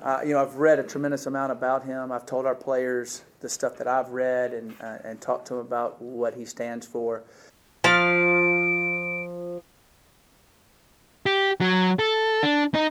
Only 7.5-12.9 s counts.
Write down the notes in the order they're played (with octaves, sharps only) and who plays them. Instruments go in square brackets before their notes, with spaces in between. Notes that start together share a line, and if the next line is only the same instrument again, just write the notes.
[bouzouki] F3 F5 [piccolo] D7
[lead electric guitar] G4
F#3
A4
D4
D#4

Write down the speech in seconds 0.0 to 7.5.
Uh, you know, I've read a tremendous amount about him. I've told our players the stuff that I've read and uh, and talked to him about what he stands for.